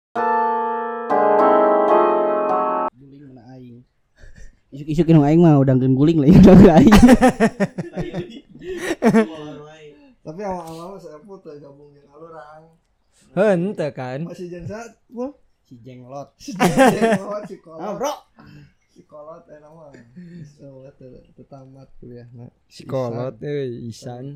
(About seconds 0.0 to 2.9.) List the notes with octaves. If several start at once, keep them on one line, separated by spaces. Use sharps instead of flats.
A#3 A4 B4 A5
D3 G#3 G4
C4 D#4 E4 C#5
F3 A3 G#4 D#5
F#3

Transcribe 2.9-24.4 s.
Guling mana aing. Isuk-isuk inu aing mah udah guling lah udah aing. tapi awal-awal saya pun gabung dengan alurang Henteu kan. masih jengsa wah Si jenglot. si jenglot si Ah, kolot Bro. si kolot enak mah so itu tamat kuliah nah Sikolot euy Isan.